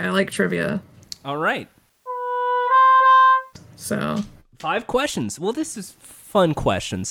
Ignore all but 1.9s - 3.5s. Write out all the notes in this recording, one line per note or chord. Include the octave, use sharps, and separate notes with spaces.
B4
C5
C5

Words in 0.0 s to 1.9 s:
I like trivia, All right.